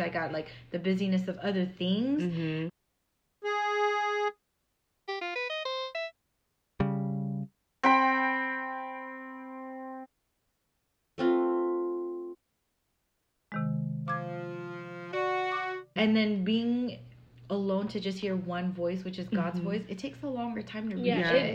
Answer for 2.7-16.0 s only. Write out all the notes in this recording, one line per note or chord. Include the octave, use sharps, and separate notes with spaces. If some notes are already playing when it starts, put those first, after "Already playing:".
G#4
G4
F4
B4
D#5
C5
E5
C#3 G3
C4 G5 B5
A3 C4 F4 B4
C3 D#3 G#3
F3 D6 G#6
F#4 D5
D6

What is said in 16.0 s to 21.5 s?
and then being alone to just hear one voice, which is God's Mhm. voice. It takes a longer time to read Yeah, it.